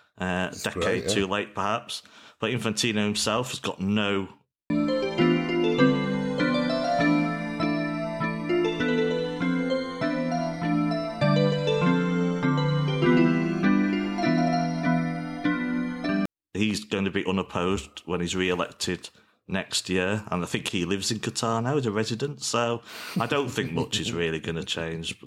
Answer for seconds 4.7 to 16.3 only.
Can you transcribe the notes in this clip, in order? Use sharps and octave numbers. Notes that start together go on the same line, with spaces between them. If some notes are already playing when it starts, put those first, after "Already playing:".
Already playing: E3 A3 D4 D5
C5
G4
E3 B3 D4 F4
F4
A4
D3 G3 C4 B4
F3 B3 D4 C5
D5
E5
F5
E3 A3 D4
E3 A3 D4 E5
E3 A3 D4
F4
A4
E3 B3 D4 A4
B4
A4
B4
F3 C4
C5
E3 B3 D4 E5
F5
E3 A3 D4
E5
D3 G3 D4 D5
B4
B4
A4
F3 C4
D3 F3 C4
B4
G4
E3 G3 B3 F4
E4
G3 B3 D4
F4
F5
E3 B3 D4 E5
F5
E5
F5
E3 B3 D4
F3 B3 D4
G3 D4 E5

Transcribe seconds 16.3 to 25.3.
he's going to be unopposed when he's re-elected next year, and I think he lives in Qatar now as a resident. So I don't think much is really going to change.